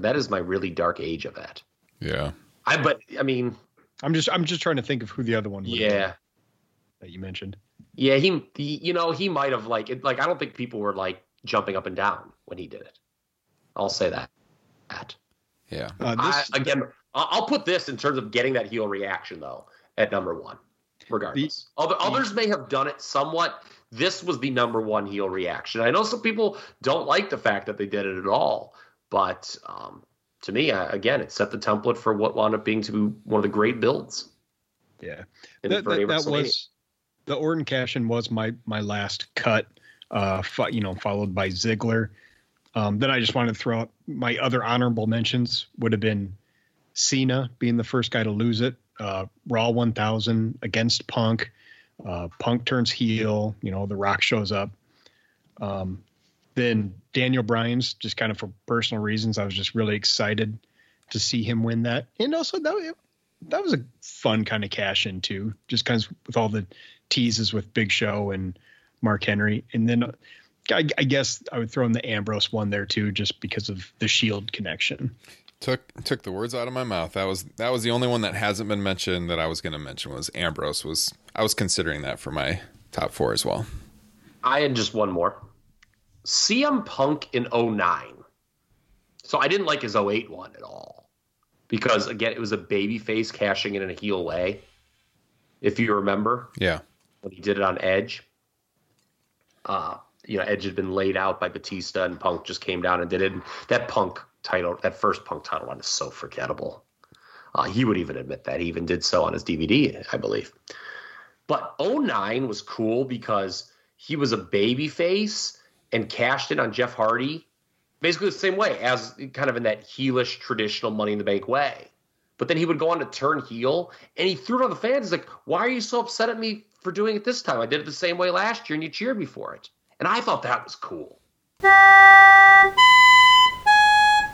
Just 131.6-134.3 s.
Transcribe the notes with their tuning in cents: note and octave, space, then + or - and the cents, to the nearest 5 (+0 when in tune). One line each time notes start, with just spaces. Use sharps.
G4 -5
B5 +35
G#5 +15